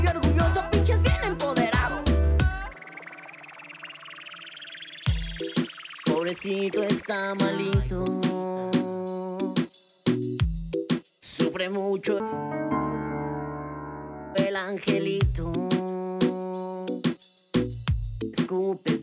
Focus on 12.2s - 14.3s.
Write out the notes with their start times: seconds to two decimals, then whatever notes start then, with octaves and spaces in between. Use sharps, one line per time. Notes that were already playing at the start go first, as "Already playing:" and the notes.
Already playing: A3
12.32 D3
12.51 D#4
12.71 D2 C6
12.90 A3
13.10 D3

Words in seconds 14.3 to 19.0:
el angelito. Escupes